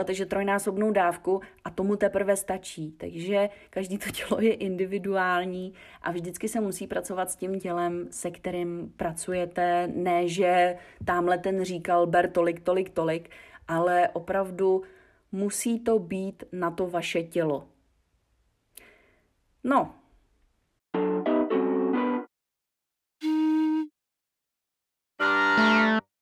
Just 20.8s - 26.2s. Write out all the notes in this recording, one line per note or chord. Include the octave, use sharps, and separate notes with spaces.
F#3 D4 F4 A4
B3 D#4 G4 B4 D#5 E5
G3 C4 C#4 F#4 A4
B3 D4 F4 G#4 A#4 B4
D#4
G2 D4 A#5 F6
A3